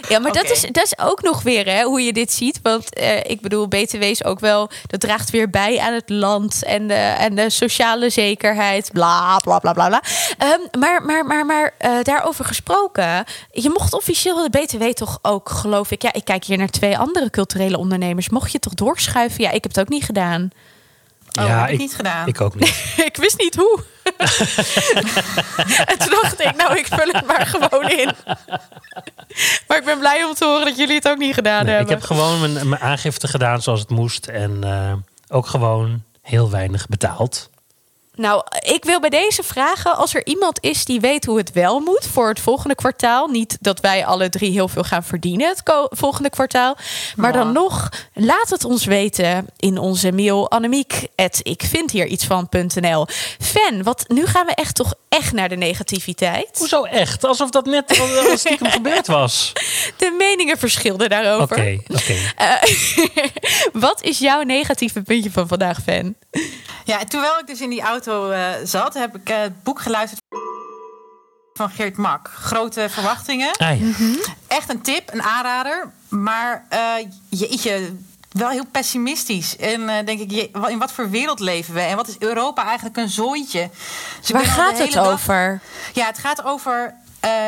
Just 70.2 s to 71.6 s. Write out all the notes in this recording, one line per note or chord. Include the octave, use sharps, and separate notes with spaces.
F#4 A4 A#4 B5 D6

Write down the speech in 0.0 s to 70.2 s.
Ja, maar dat, is, dat is ook nog weer hè, hoe je dit ziet. Want eh, ik bedoel, BTW is ook wel, dat draagt weer bij aan het land en de, en de sociale zekerheid. Bla bla bla bla. bla. Ehm, maar maar, maar, maar eh, daarover gesproken, je mocht officieel de BTW toch ook, geloof ik. Ja, ik kijk hier naar twee andere culturele ondernemers. Mocht je toch doorschuiven? Ja, ik heb het ook niet gedaan. Oh, heb ik niet gedaan. Ik ook niet. ik wist niet hoe. en toen dacht ik, nou, ik vul het maar gewoon in. maar ik ben blij om te horen dat jullie het ook niet gedaan Nee, ik hebben. heb gewoon mijn, mijn aangifte gedaan zoals het moest. En eh, ook gewoon heel weinig betaald. Nou, ik wil bij deze vragen, als er iemand is die weet hoe het wel moet voor het volgende kwartaal. Niet dat wij alle drie heel veel gaan verdienen het volgende kwartaal. Maar dan nog, laat het ons weten in onze mail Annemiek. Ik vind hier iets van.nl. Fan, wat nu gaan we echt toch echt naar de negativiteit. Hoezo echt? Alsof dat net al stiekem gebeurd was. De meningen verschilden Oké, daarover. oké. Eh, wat is jouw negatieve puntje van vandaag, Fan? Ja, terwijl ik dus in die auto eh, zat, heb ik eh, het boek geluisterd